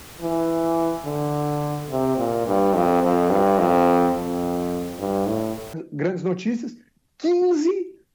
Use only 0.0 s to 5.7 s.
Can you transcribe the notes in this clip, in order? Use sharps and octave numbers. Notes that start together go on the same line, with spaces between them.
E3
D3
C3
A#2
G2
F2
F2
G2
F2
F2
G2
A2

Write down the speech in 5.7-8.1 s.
grandes notícias, 15